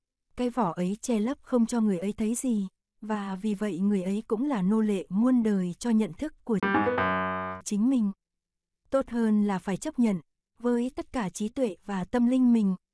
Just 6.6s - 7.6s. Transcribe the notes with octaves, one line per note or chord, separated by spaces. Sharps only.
G3
G#2
B3
F#2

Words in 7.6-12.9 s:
chính mình. Tốt hơn là phải chấp nhận, với tất cả trí tuệ và tâm linh mình,